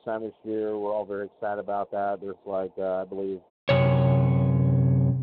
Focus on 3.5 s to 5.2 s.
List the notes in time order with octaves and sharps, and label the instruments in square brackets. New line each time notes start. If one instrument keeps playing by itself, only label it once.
[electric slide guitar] F#2 C3 C#5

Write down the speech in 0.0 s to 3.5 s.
time this year. We're all very excited about that. There's like uh, I believe